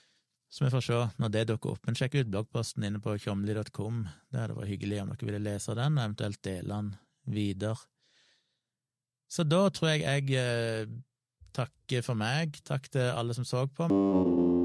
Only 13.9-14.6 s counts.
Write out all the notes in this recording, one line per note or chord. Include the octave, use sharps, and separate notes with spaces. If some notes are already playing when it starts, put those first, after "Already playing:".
Already playing: G2
F#2
F2
F2